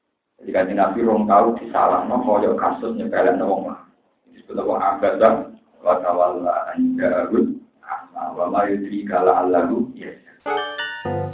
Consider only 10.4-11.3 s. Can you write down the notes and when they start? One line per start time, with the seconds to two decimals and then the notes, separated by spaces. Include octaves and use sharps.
10.46 D4 G#4 A4 F#5
10.57 D5 G6
10.78 A#5 F#6 A6
11.05 G1 F3 B3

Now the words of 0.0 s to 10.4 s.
Jadi Nabi rong tahu disalah, no koyo kasus nyepelin wong lah disebut apa abadah wa tawalla an ja'ud wa ma yudri kala allahu ya